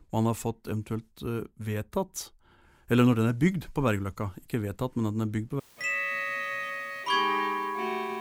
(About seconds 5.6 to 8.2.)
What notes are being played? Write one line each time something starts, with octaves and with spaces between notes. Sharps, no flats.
C#5 D#5 B6 E7
G#3 D#4 G4 B5 C#6 G#6
A3 F#4 G4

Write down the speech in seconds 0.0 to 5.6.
man har fått eventuelt uh, vedtatt, eller når den er bygd på Bergeløkka, ikke vedtatt, men at den er bygd på